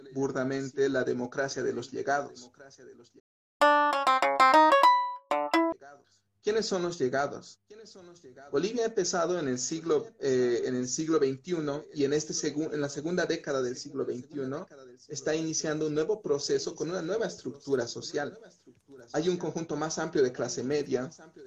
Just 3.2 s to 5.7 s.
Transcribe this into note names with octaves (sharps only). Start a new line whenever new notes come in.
D4
C#4
C4
C#3
C4
D#4
C#5
B5
D3
E4